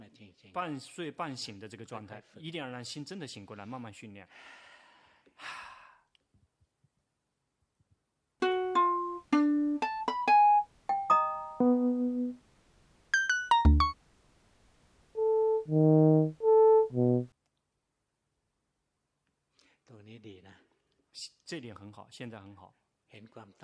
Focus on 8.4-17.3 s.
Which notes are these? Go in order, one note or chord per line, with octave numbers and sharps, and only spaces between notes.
F#4
F4
D4
A5
B5
G#5
G5
D#5 A#5 D#6
B3
G6
F#6
A#5
D2
C#6
A4
D#3
A4
B2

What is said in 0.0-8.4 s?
半睡半醒的这个状态。一定要让心真的醒过来，慢慢训练。